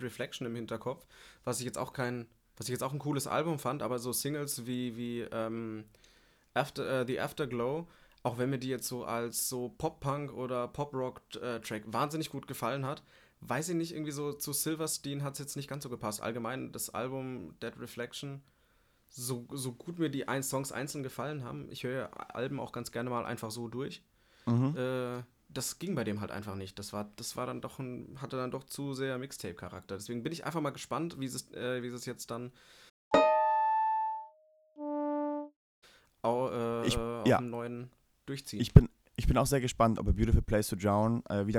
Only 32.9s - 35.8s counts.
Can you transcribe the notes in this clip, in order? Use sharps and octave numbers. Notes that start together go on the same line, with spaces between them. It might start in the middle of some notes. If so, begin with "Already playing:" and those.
D#5 A5
D4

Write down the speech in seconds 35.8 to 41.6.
au, äh, ich, auf ja. dem neuen durchzieht. Ich bin, ich bin auch sehr gespannt, ob A Beautiful Place to Drown äh, wieder